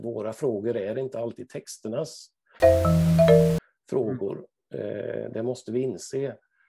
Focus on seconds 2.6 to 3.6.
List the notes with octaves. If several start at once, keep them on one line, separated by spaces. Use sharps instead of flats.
F2 C5 E5
E3
E3
E5
E3 A#4 D5